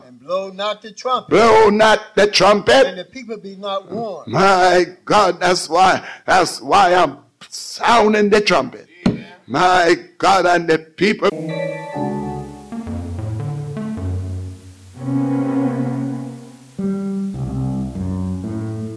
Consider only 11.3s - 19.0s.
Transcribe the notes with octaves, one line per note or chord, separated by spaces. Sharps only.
D#3 E3
C#5 D5 A5 D6 B6
C#2 D3 F#4 G#4 A5
A#3
F2
A2
D3
A3
F#2
C3 A#3 B3 C#4
G3
C2
C2
F#2
A2